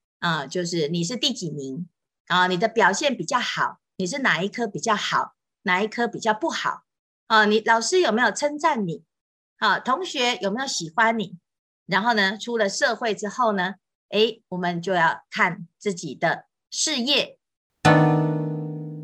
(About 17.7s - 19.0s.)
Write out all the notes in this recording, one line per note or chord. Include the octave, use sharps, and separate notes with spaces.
D#3 A3 B3 D4